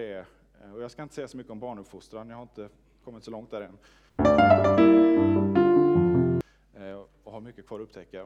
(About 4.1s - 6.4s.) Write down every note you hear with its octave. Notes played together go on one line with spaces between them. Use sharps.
D2
D5
G2 F5
E5
G3
D5
A#3 E4
A#3
G2
G3
D3 F4
D3
F2
C3